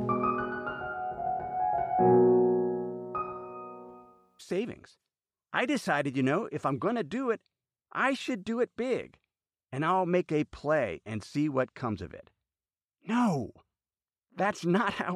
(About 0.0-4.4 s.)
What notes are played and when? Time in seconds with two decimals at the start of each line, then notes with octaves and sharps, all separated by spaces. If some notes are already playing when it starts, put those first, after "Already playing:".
Already playing: B2 G#3
0.09 D6
0.23 D#6
0.38 F#6
0.52 F#6
0.67 F6
0.81 F#5
1.11 F#5
1.18 F5
1.26 F#5
1.40 F#5
1.60 G#5
1.73 F5
1.78 F#5
1.98 B2 F#3 A#3 G#5
3.15 D#6